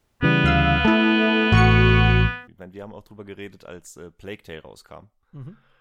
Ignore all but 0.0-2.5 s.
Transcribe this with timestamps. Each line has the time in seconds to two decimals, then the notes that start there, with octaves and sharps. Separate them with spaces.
0.22 C#3 E3 G3 B3
0.44 D2 F5 E6
0.85 A3 E4 A4
1.52 A1 F#4 C#6 C#7